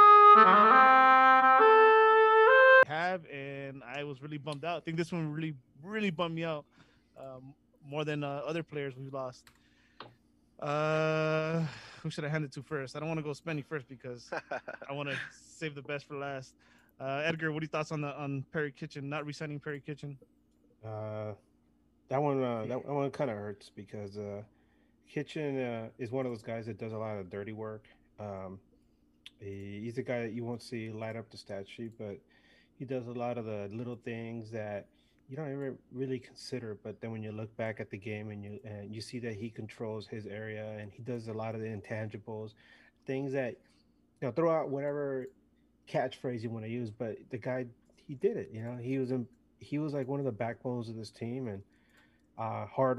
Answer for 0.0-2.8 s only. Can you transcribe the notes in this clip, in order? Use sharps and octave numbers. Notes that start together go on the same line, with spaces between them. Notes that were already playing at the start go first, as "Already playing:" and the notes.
Already playing: G#4
A3
F#3
G#3
A3
C4
C4
A4
C5